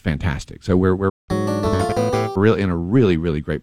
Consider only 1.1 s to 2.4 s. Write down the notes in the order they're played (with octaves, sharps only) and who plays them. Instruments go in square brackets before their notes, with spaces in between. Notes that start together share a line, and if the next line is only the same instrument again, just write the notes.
[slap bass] G#2 [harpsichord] F#3
[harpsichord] D4
[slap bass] F2 [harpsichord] A3
[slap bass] F#2
[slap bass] G2 [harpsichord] F4
[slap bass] G#2
[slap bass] A2 [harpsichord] B3
[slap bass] A2 [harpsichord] G4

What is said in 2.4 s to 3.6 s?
really in a really really great